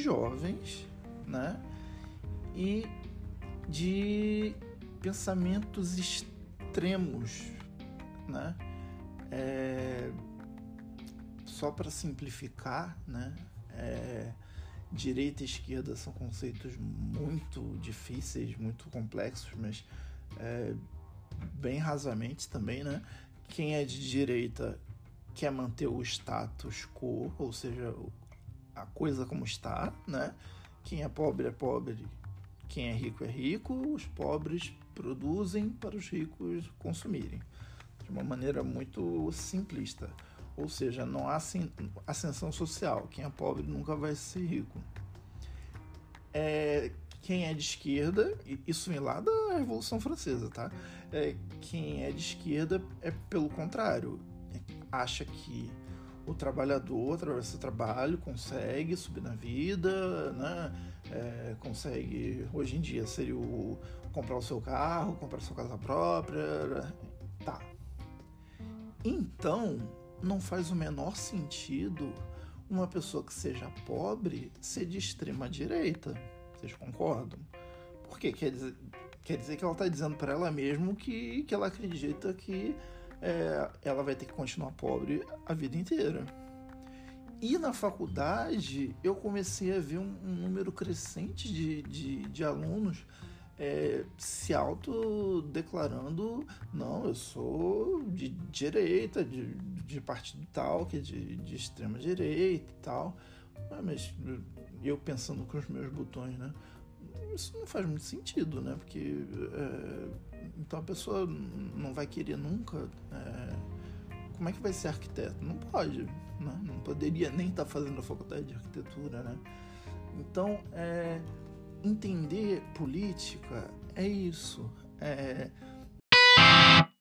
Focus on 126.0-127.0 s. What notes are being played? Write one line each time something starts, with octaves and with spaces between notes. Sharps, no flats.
B4
E3 C4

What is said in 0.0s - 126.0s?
jovens né, e de pensamentos extremos. Né, é, só para simplificar, né, é, direita e esquerda são conceitos muito difíceis, muito complexos, mas é, bem rasamente também, né? Quem é de direita quer manter o status quo, ou seja, a coisa como está, né? Quem é pobre é pobre, quem é rico é rico, os pobres produzem para os ricos consumirem. De uma maneira muito simplista. Ou seja, não há ascensão social. Quem é pobre nunca vai ser rico. É, quem é de esquerda, isso vem lá da Revolução Francesa, tá? É, quem é de esquerda é pelo contrário, acha que o trabalhador, através do seu trabalho, consegue subir na vida, né? É, consegue, hoje em dia, seria o comprar o seu carro, comprar a sua casa própria, tá. Então, não faz o menor sentido uma pessoa que seja pobre ser de extrema direita vocês concordam? Porque quer dizer, quer dizer que ela está dizendo para ela mesmo que, que ela acredita que é, ela vai ter que continuar pobre a vida inteira. E na faculdade eu comecei a ver um, um número crescente de, de, de alunos é, se autodeclarando, não, eu sou de direita, de, de partido tal, que é de, de extrema direita e tal. Ah, mas eu pensando com os meus botões, né? Isso não faz muito sentido, né? Porque é, então a pessoa não vai querer nunca. É, como é que vai ser arquiteto? Não pode, né? Não poderia nem estar tá fazendo a faculdade de arquitetura, né? Então, é, entender política é isso. É,